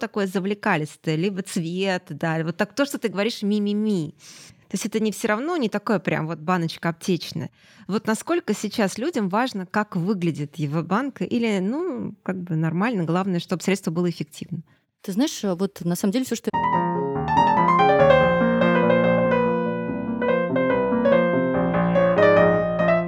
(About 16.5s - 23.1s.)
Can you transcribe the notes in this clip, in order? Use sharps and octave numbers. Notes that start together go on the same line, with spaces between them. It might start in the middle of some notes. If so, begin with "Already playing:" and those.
E1 A#5
B5
F3 A#5
C#3
D#2
A5
E1 A#5
A5
F3 B5
C6
C#3 G5
D5
D#2 C#5
C5
A#1
A#3
F3 C5
B4
A#2
C5
A#1 C5
C5
A#3
B4
F3
A#2
C2
A#3
B4
F3 C5
C3
C5
C2 B4
A#3
C#5
F3 C5
C3
A#1
A#1
F3 C#5
G#2 D#5
D5
A#1 D#5
A#1
F3 D#5
E5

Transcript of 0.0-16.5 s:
такое завлекалистое, либо цвет, да, вот так то, что ты говоришь ми-ми-ми. То есть это не все равно не такое прям вот баночка аптечная. Вот насколько сейчас людям важно, как выглядит его банка, или, ну, как бы нормально, главное, чтобы средство было эффективным. Ты знаешь, вот на самом деле все, что